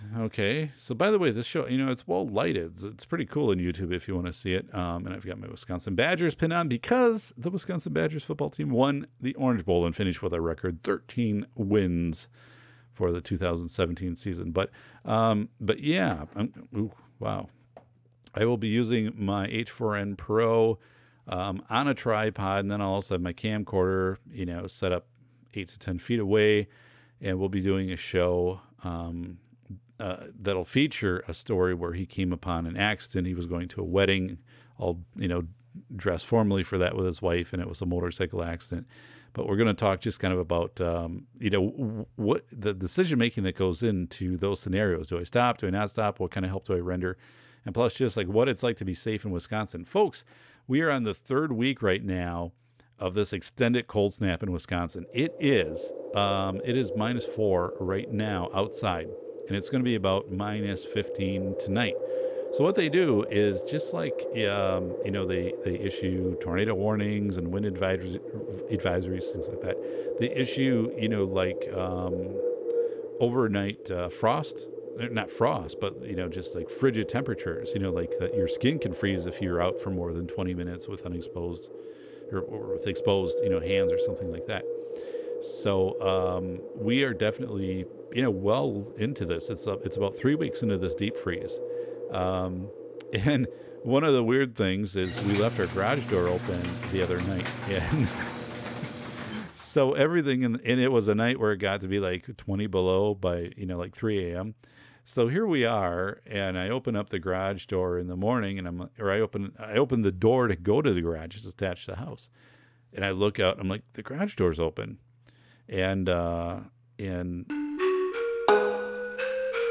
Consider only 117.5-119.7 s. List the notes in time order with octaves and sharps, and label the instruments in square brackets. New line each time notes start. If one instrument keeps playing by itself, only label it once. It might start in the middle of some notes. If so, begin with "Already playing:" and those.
Already playing: [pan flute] D4
F#4
A#4
[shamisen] G#3 [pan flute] B4
[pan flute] C5
A#4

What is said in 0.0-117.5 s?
Okay. So by the way this show you know it's well lighted. It's, it's pretty cool in youtube if you want to see it. Um, and i've got my wisconsin badgers pin on because the wisconsin badgers football team won the orange bowl and finished with a record 13 wins for the 2017 season. But um, but yeah ooh, wow I will be using my H4n Pro um, on a tripod, and then I'll also have my camcorder, you know, set up eight to ten feet away, and we'll be doing a show um, uh, that'll feature a story where he came upon an accident. He was going to a wedding, all you know, dressed formally for that with his wife, and it was a motorcycle accident. But we're going to talk just kind of about, um, you know, what the decision making that goes into those scenarios. Do I stop? Do I not stop? What kind of help do I render? And plus just like what it's like to be safe in Wisconsin. Folks, we are on the third week right now of this extended cold snap in Wisconsin. It is um, it is minus four right now outside, and it's going to be about minus 15 tonight. So what they do is just like um, you know they they issue tornado warnings and wind advisories, advisories things like that. They issue you know like um, overnight uh, frost not frost, but you know, just like frigid temperatures. You know, like that your skin can freeze if you're out for more than 20 minutes with unexposed or, or with exposed, you know, hands or something like that. So um, we are definitely, you know, well into this. It's up, it's about three weeks into this deep freeze, um, and one of the weird things is we left our garage door open the other night, and so everything in, and it was a night where it got to be like 20 below by you know like 3 a.m so here we are and i open up the garage door in the morning and i'm or i open i open the door to go to the garage it's attached to the house. And i look out i'm like the garage door's open. And uh and